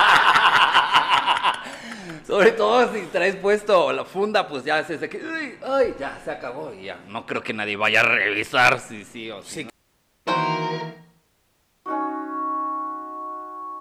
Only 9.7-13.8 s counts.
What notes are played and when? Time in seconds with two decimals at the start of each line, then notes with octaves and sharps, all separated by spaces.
10.28 D#3 E3 A#3 F#4 A#4 C5 G5
11.86 C#4 D#4 F#4